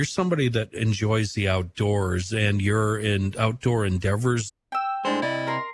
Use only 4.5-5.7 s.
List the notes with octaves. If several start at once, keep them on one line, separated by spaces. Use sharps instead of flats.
G5 E6
A2 G#3 D4 C5
C3 E4 D5 D#5
A#4 A#5 C6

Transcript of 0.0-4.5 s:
you're somebody that enjoys the outdoors and you're in outdoor endeavors,